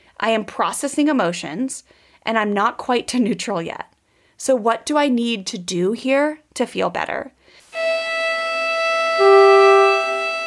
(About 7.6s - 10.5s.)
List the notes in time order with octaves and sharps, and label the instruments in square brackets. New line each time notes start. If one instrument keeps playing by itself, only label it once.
[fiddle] E5
[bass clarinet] G4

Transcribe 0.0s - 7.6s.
I am processing emotions and I'm not quite to neutral yet. So, what do I need to do here to feel better?